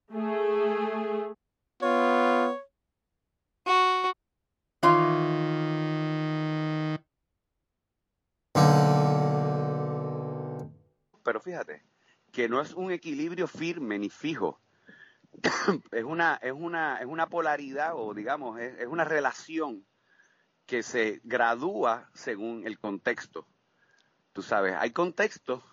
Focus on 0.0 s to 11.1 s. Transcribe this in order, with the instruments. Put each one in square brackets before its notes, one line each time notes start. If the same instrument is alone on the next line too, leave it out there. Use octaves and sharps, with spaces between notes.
[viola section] A3 G#4
[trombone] B3 [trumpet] F4 [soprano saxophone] C#5
[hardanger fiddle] F#4
[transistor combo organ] D#3 [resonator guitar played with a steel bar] E3 F4 C#5
[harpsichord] B1 D3 A#3